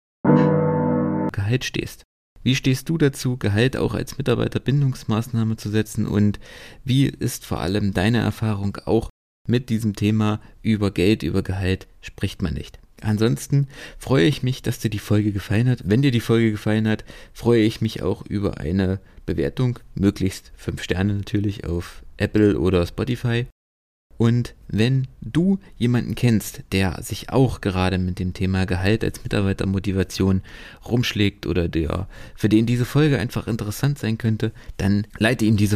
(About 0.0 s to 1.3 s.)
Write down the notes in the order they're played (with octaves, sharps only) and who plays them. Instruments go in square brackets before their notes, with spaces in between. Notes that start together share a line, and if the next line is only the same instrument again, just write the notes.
[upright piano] G1 G2 D#3 B3